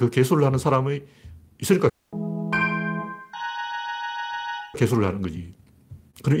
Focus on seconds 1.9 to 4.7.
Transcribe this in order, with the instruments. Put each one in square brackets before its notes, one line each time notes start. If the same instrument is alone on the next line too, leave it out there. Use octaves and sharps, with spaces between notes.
[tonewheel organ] E3 G#3
[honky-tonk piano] C6 G6 D7
[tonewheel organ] G#5 A#5 F#6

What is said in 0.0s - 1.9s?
그 개소를 하는 사람이 있으니까